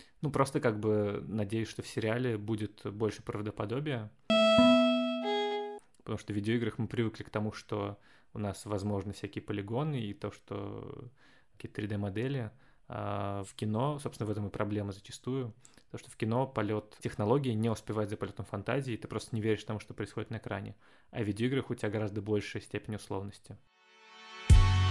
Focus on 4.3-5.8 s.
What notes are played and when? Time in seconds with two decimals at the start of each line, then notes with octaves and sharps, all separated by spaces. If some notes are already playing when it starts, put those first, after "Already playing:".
Already playing: A3 E5
4.58 B3
5.23 G#4